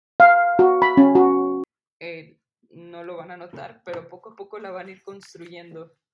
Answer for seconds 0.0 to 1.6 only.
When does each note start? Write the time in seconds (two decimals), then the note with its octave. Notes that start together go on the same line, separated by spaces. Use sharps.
0.20 F5
0.59 F#4
0.82 B5
0.97 C#4
1.15 F#4